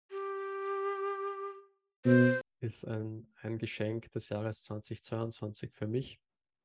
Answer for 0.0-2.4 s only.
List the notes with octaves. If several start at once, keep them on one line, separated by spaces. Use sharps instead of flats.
G4
B2 C5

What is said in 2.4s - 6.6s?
ist ein, ein Geschenk des Jahres 2022 für mich.